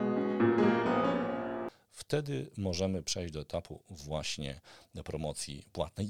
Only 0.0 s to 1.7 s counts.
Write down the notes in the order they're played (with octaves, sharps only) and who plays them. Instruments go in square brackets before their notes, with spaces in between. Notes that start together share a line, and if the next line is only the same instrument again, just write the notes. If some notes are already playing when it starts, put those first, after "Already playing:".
Already playing: [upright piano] B2 [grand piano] G#3
[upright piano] C#4
A#2
[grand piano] G#3
[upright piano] G3 [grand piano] A#3
[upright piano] A#1 [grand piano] B3
[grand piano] C#4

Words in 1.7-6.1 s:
wtedy możemy przejść do etapu właśnie promocji płatnej.